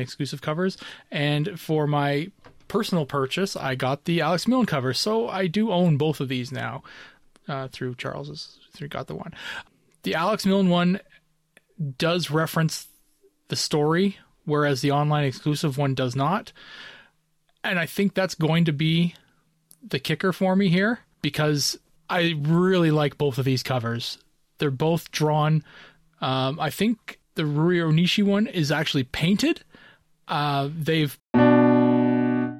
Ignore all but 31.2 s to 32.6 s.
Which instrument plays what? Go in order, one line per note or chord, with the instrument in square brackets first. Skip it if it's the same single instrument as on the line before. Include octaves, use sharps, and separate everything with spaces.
[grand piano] B2 D4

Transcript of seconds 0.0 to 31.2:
exclusive covers. And for my personal purchase, I got the Alex Milne cover. So I do own both of these now uh, through Charles's. Through got the one. The Alex Milne one does reference the story, whereas the online exclusive one does not and I think that's going to be the kicker for me here because I really like both of these covers. They're both drawn. Um, I think the Ruri Onishi one is actually painted. Uh, they've